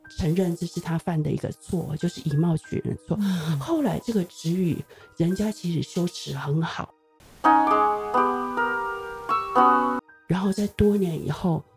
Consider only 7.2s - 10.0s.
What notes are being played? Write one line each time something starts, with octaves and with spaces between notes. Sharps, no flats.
C#4 D#4 F#5 G#5
G#3 D6
B3 G4
A#4
C#6 E6
B3 C#4 F#4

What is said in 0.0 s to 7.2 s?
承认这是他犯的一个错，就是以貌取人的错。后来这个子羽人家其实修持很好，